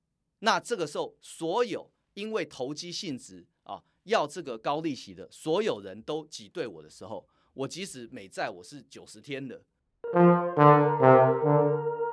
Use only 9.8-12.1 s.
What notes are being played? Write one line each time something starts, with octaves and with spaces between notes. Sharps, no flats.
A#4
F3 C5
D3 A#4
C3
D3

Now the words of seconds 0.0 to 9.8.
那这个时候所有因为投机性质啊要这个高利息的所有人都挤兑我的时候，我即使美债我是九十天的，